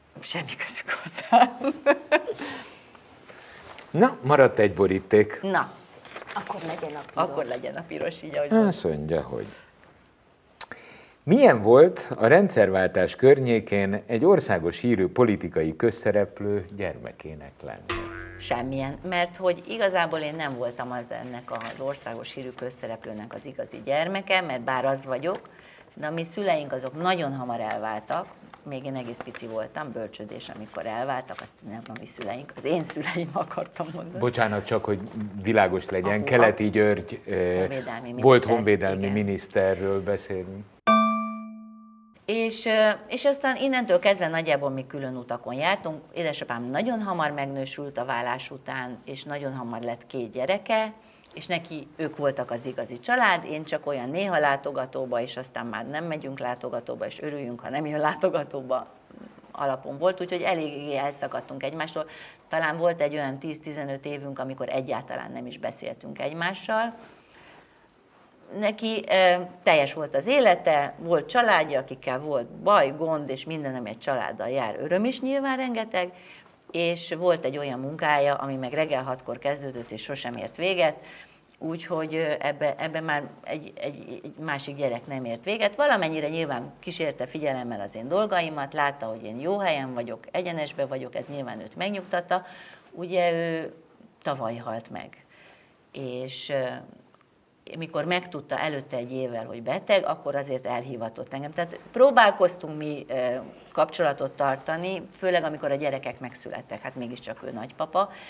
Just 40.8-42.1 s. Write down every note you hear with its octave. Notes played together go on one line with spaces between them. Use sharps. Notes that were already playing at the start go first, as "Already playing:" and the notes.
A3 E5 D6